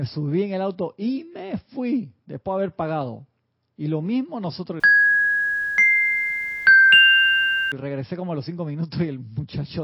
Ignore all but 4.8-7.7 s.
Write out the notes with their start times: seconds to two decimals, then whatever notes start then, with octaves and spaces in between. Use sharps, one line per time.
4.84 G#6
5.78 C7
6.67 G6
6.92 F7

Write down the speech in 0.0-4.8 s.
subí en el auto y me fui después de haber pagado. Y lo mismo nosotros,